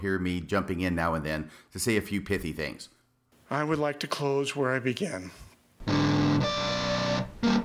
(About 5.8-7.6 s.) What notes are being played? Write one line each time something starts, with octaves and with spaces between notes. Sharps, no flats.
G#2 D3
B1 D5
G3 A#3